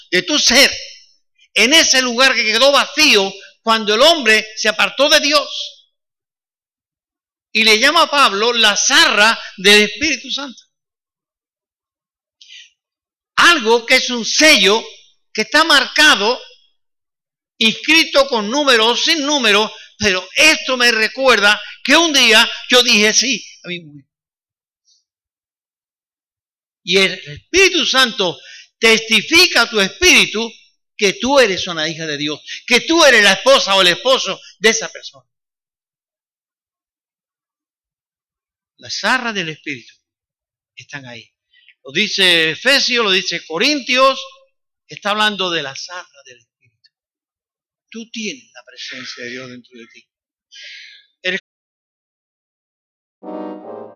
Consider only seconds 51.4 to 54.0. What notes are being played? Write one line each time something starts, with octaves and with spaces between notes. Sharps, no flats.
F#3 G3 B3 D4 D#4
A2 A#3 G4 G#4 C5 D5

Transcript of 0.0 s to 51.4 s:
de tu ser, en ese lugar que quedó vacío cuando el hombre se apartó de Dios. Y le llama a Pablo la zarra del Espíritu Santo. Algo que es un sello que está marcado, inscrito con número o sin número, pero esto me recuerda que un día yo dije sí a mi mujer. Y el Espíritu Santo testifica a tu espíritu que tú eres una hija de Dios, que tú eres la esposa o el esposo de esa persona. Las zarras del espíritu están ahí. Lo dice Efesios, lo dice Corintios, está hablando de la zarra del espíritu. Tú tienes la presencia de Dios dentro de ti. ¿Eres